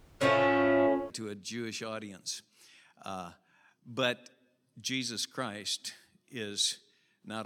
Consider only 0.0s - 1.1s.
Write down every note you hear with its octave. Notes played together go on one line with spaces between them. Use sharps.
A2 F3 A3 C#4